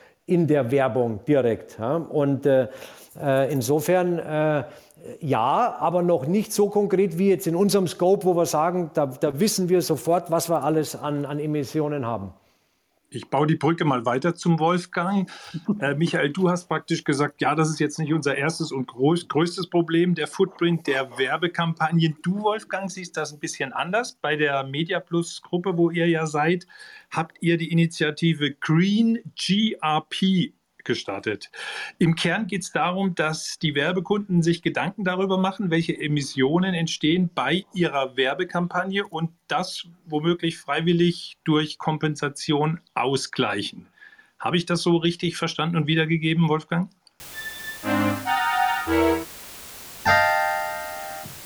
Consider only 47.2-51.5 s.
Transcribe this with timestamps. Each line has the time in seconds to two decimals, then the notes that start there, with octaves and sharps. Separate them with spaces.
47.33 A6
47.82 G#2 C4 D4
48.25 F#5 G5 A#5 D#6 F6 A6
48.86 E2 E4 A#4 C#7
50.06 D#5 F5 G5 A5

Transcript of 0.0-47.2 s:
in der Werbung direkt. Ja? Und äh, äh insofern ja, aber noch nicht so konkret wie jetzt in unserem Scope, wo wir sagen, da, da wissen wir sofort, was wir alles an, an Emissionen haben. Ich baue die Brücke mal weiter zum Wolfgang. Äh, Michael, du hast praktisch gesagt, ja, das ist jetzt nicht unser erstes und groß, größtes Problem, der Footprint der Werbekampagnen. Du, Wolfgang, siehst das ein bisschen anders. Bei der Media Plus Gruppe, wo ihr ja seid, habt ihr die Initiative Green GRP gestartet. Im Kern geht es darum, dass die Werbekunden sich Gedanken darüber machen, welche Emissionen entstehen bei ihrer Werbekampagne und das womöglich freiwillig durch Kompensation ausgleichen. Habe ich das so richtig verstanden und wiedergegeben, Wolfgang?